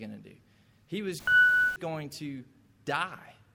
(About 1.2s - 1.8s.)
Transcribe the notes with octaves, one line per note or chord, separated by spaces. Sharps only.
F#6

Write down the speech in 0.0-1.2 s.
going to do. He was